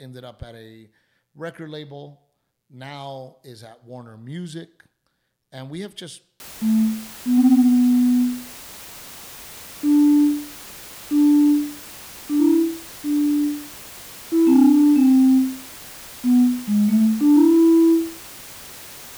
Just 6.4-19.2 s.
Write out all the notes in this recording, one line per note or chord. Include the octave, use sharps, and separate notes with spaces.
A3
B3
C4
B3
D4
D4
D4
E4
D4
E4
C4
D4
D4
C4
B3
G#3
A3
D4
E4
E4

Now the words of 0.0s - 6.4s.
Ended up at a record label. Now is at Warner Music, and we have just